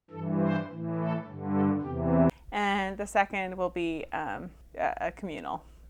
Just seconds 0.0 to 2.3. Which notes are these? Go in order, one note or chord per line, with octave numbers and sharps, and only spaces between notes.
G2 E3 A4
C5
A2 E3
A4
G2 D3
A4
E2 C3 E3 G4